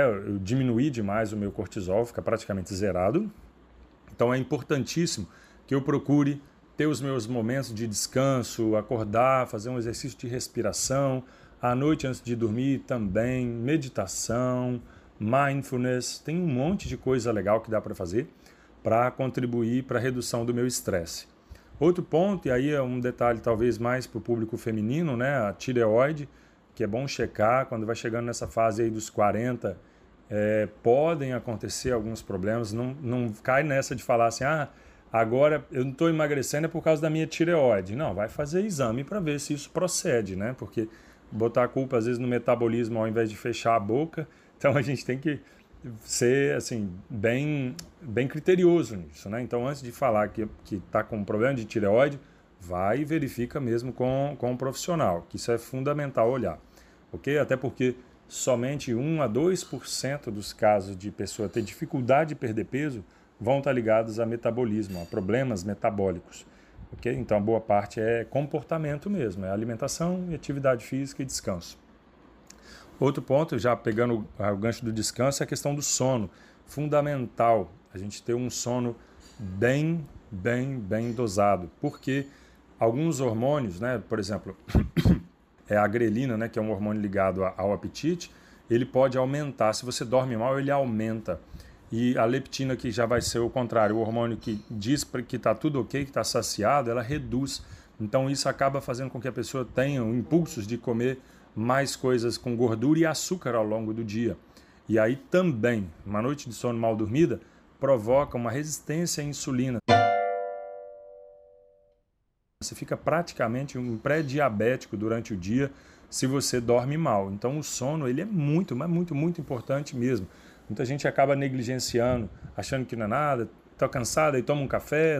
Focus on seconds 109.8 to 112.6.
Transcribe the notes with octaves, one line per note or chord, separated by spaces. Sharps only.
B4 D5 F5 F#5